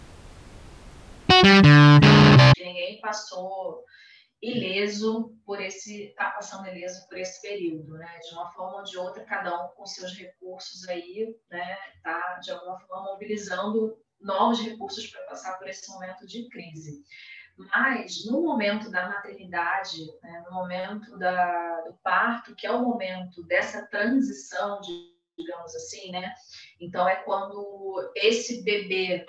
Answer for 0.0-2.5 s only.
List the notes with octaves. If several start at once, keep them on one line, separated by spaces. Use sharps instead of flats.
F#4
G3
D3
D3 G#3
C3 D5